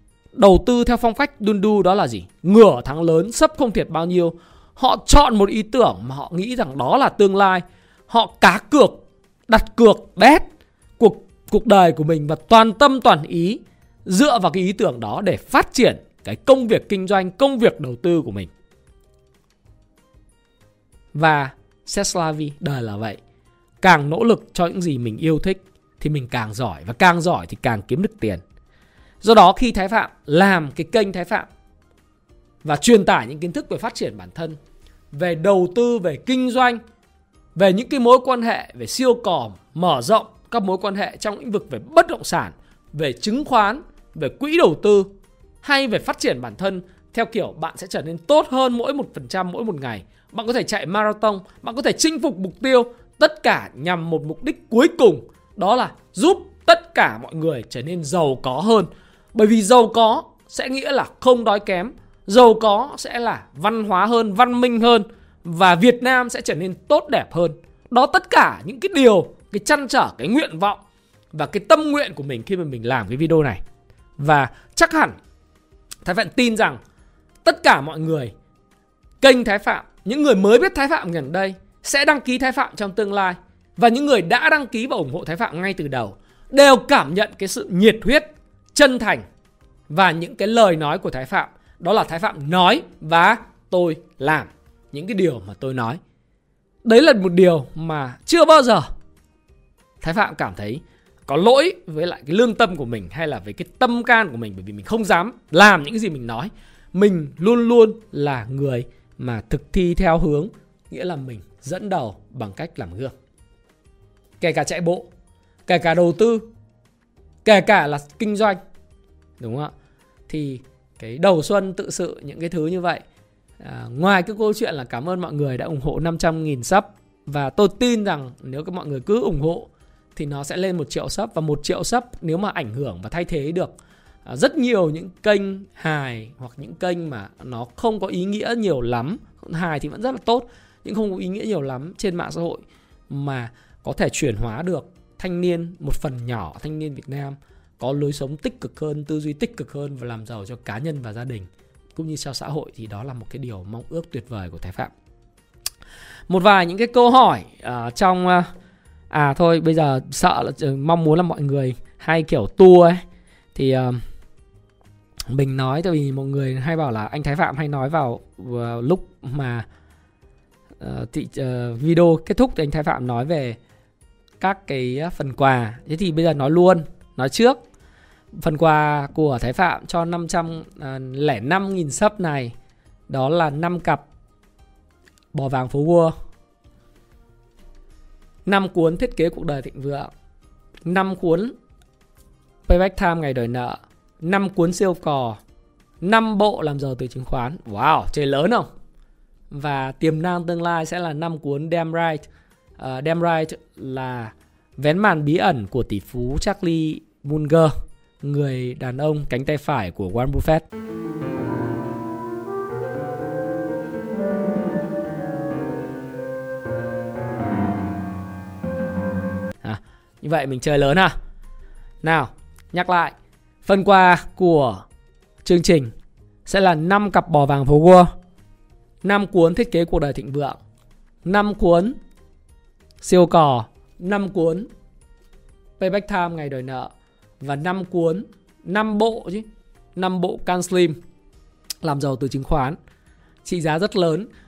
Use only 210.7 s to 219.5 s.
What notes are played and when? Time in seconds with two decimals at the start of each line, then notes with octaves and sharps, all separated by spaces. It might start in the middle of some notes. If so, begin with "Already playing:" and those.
210.72 A3
210.89 E3
211.05 D#3
211.21 C3 F4
211.33 A#2 D#4
211.46 E4
211.55 A#2 F4
211.71 E4
212.20 F4
212.45 G4
212.69 B2 A#4
212.82 C5
212.95 D3
213.07 B4
213.19 D#3 C5
213.44 E3
213.68 A#3
213.93 A3
214.13 G3
214.18 G#3 D5
214.30 F#3
214.43 F3
214.56 F3
214.67 D#3
214.80 E3
214.93 E3
215.04 D#3
215.17 D3 C#5
215.34 C#3
215.50 C3
215.57 A#4
215.66 B4
215.91 B4
216.16 C5
216.65 A#2
217.15 B2 C#5
217.28 A2
217.39 G#2 F5
217.52 G2
217.64 F#2
218.63 F2 C5
218.80 F#2
218.96 G2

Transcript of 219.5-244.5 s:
À, như vậy mình chơi lớn à Nào, nhắc lại. Phần quà của chương trình sẽ là 5 cặp bò vàng phố Wall, 5 cuốn thiết kế cuộc đời thịnh vượng, 5 cuốn siêu cò 5 cuốn. Payback time ngày đòi nợ. Và 5 cuốn 5 bộ chứ. 5 bộ can slim. Làm giàu từ chứng khoán. Trị giá rất lớn.